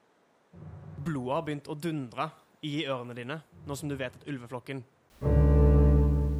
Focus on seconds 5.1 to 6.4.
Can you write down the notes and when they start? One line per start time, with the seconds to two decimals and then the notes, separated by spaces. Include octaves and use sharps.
5.22 C#2 D3